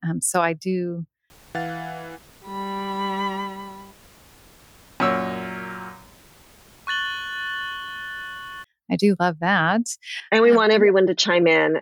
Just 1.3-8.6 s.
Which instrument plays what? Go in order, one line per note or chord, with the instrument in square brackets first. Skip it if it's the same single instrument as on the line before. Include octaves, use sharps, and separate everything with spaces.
[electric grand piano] E3 F5 F#5 A6
[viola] G3 B5
[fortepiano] F#2 A#2 C#5 E6
[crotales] C#6 F#6 A6 F#7 G7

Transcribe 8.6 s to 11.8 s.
I do love that. And we um, want everyone to chime in.